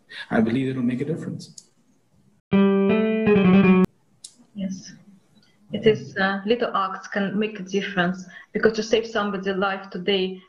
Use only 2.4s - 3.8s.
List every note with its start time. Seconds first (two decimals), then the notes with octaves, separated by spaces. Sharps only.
2.53 G3
2.89 A3
3.27 G#3
3.36 G3
3.44 F#3
3.53 G3
3.63 F#3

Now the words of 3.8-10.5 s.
Yes. It is uh, little acts can make a difference because to save somebody's life today